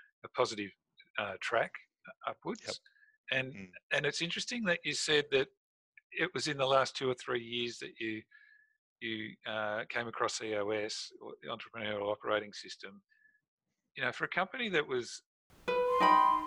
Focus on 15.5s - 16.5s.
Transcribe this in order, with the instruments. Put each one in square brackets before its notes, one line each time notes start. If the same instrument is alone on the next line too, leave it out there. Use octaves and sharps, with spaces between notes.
[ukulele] B4
[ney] C6
[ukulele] D#4 G5 B5